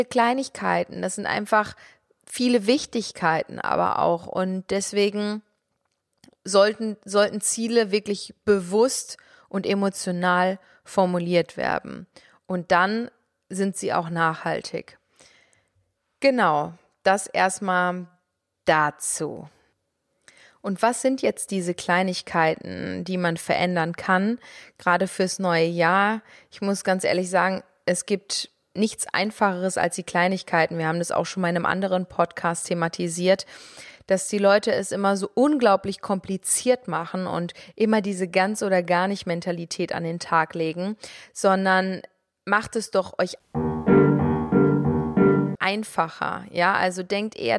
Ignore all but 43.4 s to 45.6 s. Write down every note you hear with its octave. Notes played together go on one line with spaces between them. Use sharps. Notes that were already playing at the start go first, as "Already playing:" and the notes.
D#2
D3 G3 A#3
D#2
D3 G3 A#3
D#2
D3 G3 A#3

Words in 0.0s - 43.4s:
Kleinigkeiten, das sind einfach viele Wichtigkeiten aber auch und deswegen sollten, sollten Ziele wirklich bewusst und emotional formuliert werden. Und dann sind sie auch nachhaltig. Genau, das erstmal dazu. Und was sind jetzt diese Kleinigkeiten, die man verändern kann, gerade fürs neue Jahr? Ich muss ganz ehrlich sagen, es gibt nichts Einfacheres als die Kleinigkeiten. Wir haben das auch schon mal in einem anderen Podcast thematisiert, dass die Leute es immer so unglaublich kompliziert machen und immer diese ganz oder gar nicht Mentalität an den Tag legen, sondern macht es doch euch